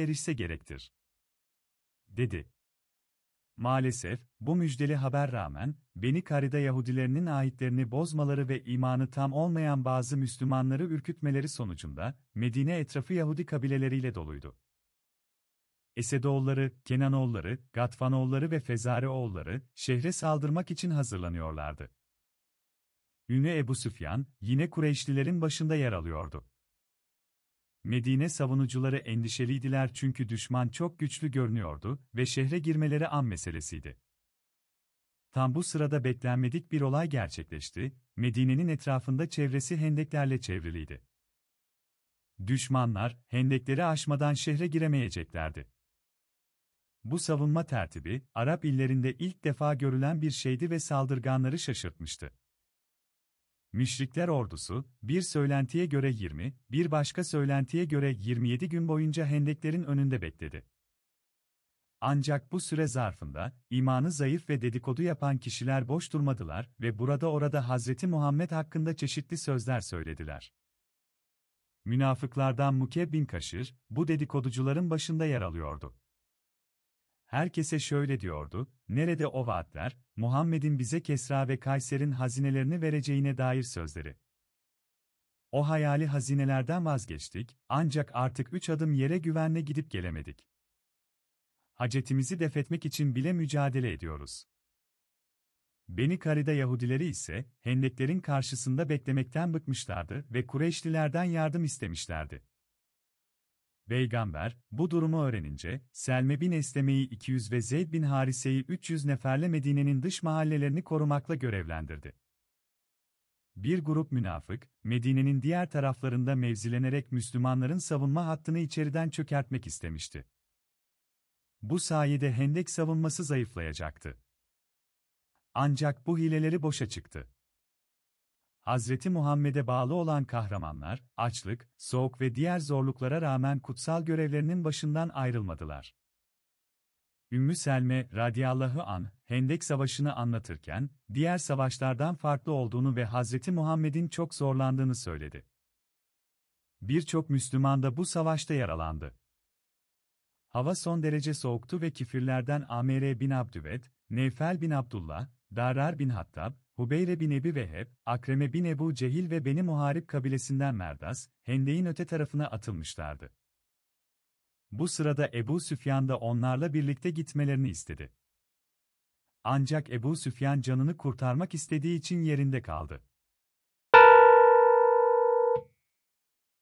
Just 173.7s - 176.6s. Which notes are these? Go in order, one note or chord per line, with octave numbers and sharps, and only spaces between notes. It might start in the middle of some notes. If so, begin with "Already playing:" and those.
A#4 B4 A5